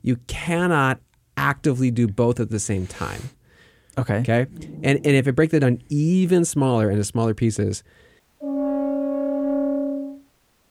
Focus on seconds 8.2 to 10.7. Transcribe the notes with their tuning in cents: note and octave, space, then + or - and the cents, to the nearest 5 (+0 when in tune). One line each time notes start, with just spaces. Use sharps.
C#4 -10 D5 +0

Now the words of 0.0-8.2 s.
You cannot actively do both at the same time. Okay. Okay. And, and if I break that down even smaller into smaller pieces,